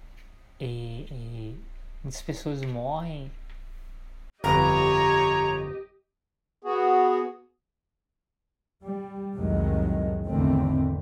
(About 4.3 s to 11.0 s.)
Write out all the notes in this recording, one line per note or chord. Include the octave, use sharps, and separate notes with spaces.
G1 F2 G4 B4 C#5 D#5 A#5
B3 F#4 G#4
G3
C2 F2 A2 D#3 F#3 G#3
G#1 E2 D3 D#3 A3 C4